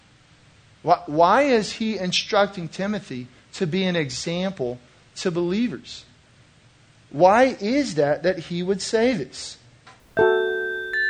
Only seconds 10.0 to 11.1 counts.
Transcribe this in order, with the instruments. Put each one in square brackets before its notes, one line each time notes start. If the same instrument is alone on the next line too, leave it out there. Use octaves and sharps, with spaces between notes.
[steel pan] F#4 A4 E5 [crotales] G6
[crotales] A6